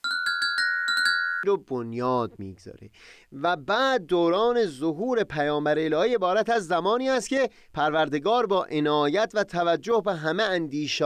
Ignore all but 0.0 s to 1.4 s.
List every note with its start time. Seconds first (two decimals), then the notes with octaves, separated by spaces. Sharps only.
0.04 F6
0.11 F#6
0.26 F6 G#6
0.42 F6 G#6
0.58 F#6 A#6
0.88 F6
0.97 F#6
1.05 F6 G#6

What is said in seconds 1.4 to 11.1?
رو بنیاد می‌گذاره. و بعد دوران ظهور پیامبر الهی عبارت از زمانی است که پروردگار با عنایت و توجه به همه اندیشه